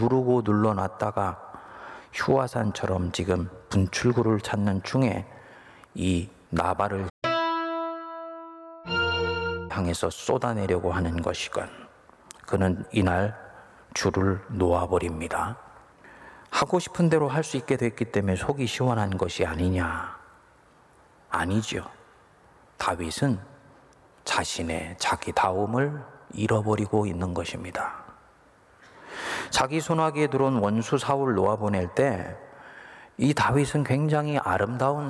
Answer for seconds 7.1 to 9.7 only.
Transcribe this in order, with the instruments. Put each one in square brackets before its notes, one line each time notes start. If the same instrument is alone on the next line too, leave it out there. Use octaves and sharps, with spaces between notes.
[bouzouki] E4
[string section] F2 A#4 F6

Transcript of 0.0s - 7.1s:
누르고 눌러놨다가 휴화산처럼 지금 분출구를 찾는 중에 이 나발을